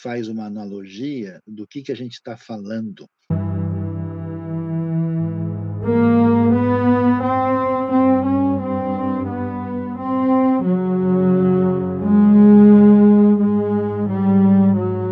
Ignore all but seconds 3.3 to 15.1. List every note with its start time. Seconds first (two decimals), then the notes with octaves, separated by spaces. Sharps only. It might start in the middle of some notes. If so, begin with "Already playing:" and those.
Already playing: G2 E3
3.79 E3
5.16 G#2
5.85 A#3
6.54 B3
7.23 C4
7.91 G2 C4
8.25 C#4
8.60 C4
9.29 B3
9.98 C4
10.66 F#2 C#3 F#3
12.03 G#3
13.40 G#2 G#3
14.10 G3
14.78 F#3